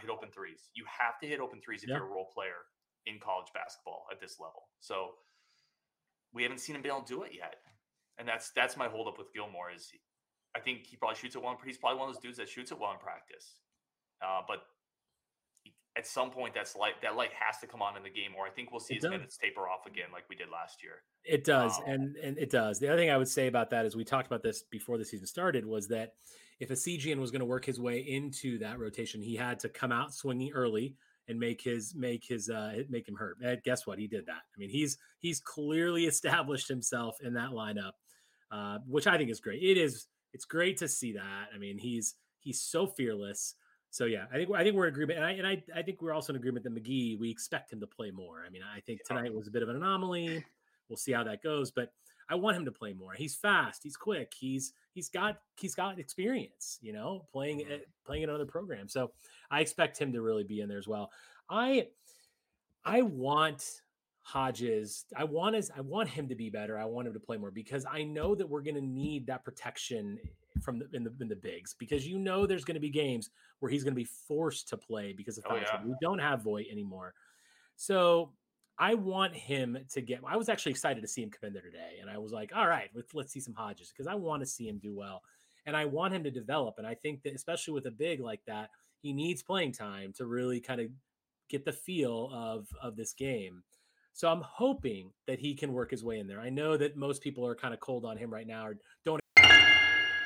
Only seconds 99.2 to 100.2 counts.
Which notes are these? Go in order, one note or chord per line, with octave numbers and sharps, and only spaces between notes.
C7
F7
G#6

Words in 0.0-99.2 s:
hit open threes. You have to hit open threes if yeah. you're a role player in college basketball at this level. So we haven't seen him be able to do it yet. And that's that's my holdup with Gilmore is I think he probably shoots it well. He's probably one of those dudes that shoots it well in practice. Uh, but at some point that's light that light has to come on in the game, or I think we'll see it his does. minutes taper off again like we did last year. It does, um, and and it does. The other thing I would say about that is we talked about this before the season started was that if Essegian was going to work his way into that rotation, he had to come out swinging early and make his make his uh make him hurt. And guess what? He did that. I mean, he's he's clearly established himself in that lineup, uh, which I think is great. It is it's great to see that. I mean, he's he's so fearless. So yeah, I think I think we're in agreement, and I and I, I think we're also in agreement that McGee. We expect him to play more. I mean, I think tonight was a bit of an anomaly. We'll see how that goes, but I want him to play more. He's fast. He's quick. He's he's got he's got experience. You know, playing mm-hmm. at, playing in another program. So I expect him to really be in there as well. I I want Hodges. I want his, I want him to be better. I want him to play more because I know that we're going to need that protection from the in the in the bigs because you know there's going to be games where he's going to be forced to play because of oh, yeah. we don't have Vogt anymore. So I want him to get. I was actually excited to see him come in there today, and I was like, all right, let's let's see some Hodges because I want to see him do well, and I want him to develop. And I think that especially with a big like that, he needs playing time to really kind of get the feel of of this game. So I'm hoping that he can work his way in there. I know that most people are kind of cold on him right now or don't